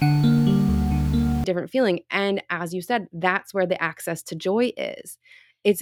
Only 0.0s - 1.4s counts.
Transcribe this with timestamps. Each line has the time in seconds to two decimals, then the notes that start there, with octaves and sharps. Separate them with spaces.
0.02 D3 F#5
0.24 A#3
0.47 G3
0.69 D2
0.91 D3
1.14 A#3